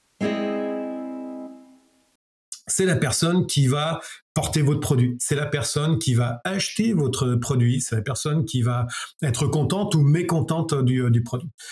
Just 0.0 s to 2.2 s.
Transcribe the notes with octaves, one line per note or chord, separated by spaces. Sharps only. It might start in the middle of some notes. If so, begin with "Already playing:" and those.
G#3 C4 E4 G#4 D5 D#5